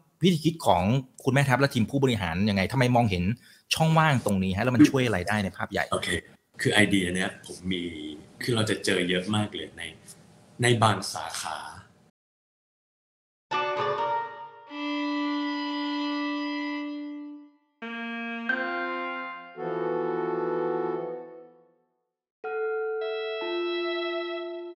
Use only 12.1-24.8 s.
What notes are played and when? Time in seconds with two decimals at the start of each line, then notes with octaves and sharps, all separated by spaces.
13.51 D4 F#4 A5
13.77 A2 C#3 G#4 D5
13.98 A#4
14.70 D4 B5
17.82 A#3
18.49 F3 C4 F4 F5 G6
19.56 E3 F3 B3 F#4 A4
22.44 A4 F#5 F6
23.02 E5
23.41 F4 A5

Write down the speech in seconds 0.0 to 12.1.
วิธีคิดของคุณแม่ทัพและทีมผู้บริหารยังไงทำไมมองเห็นช่องว่างตรงนี้ฮะแล้วมันช่วยอะไรได้ในภาพใหญ่โอเคคือไอเดียเนี้ยผมมีคือเราจะเจอเยอะมากเลยในในบางสาขา